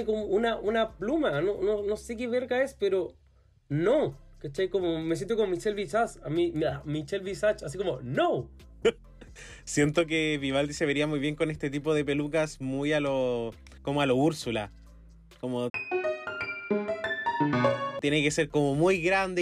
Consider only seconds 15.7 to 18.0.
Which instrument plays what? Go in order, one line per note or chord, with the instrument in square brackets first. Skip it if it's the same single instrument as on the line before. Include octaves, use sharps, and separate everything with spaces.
[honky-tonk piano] D#7
F#4
D#5
F6
D7
G#3
E5
A6
A#5
D3
B2
C#5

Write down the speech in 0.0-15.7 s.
como una, una pluma, no, no, no sé qué verga es, pero no. ¿Cachai? Como me siento como Michelle Visage, a mí, Michelle Visage, así como, no. Siento que Vivaldi se vería muy bien con este tipo de pelucas muy a lo. como a lo Úrsula. Como